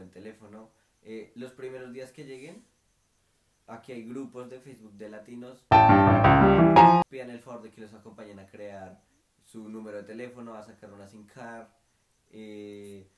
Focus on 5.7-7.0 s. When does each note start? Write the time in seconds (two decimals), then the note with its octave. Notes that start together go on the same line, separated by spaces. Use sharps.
5.71 A1 G5 A5
5.89 G2
6.07 A1
6.24 C#2
6.41 G3
6.58 E3
6.76 F3 G#5 A#5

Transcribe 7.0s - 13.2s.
pidan el favor de que los acompañen a crear su número de teléfono, a sacar una SIM card, eh,